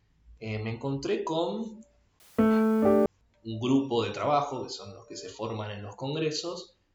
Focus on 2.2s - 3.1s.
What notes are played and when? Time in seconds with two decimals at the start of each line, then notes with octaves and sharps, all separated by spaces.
2.38 A3
2.82 D4 G4